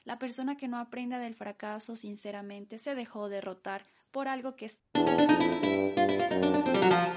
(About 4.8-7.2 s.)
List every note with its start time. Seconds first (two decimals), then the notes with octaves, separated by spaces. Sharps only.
4.95 E2 D4
5.07 C#4
5.18 D4
5.29 F2 D#4
5.40 E4
5.52 E4
5.63 G2 E4
5.97 G2 F4
6.09 E4
6.19 F4
6.31 F#2 D#4
6.42 D4
6.54 D4
6.65 F2 C4
6.74 G3
6.82 F#3
6.91 F3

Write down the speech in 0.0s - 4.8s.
La persona que no aprenda del fracaso, sinceramente, se dejó derrotar por algo que es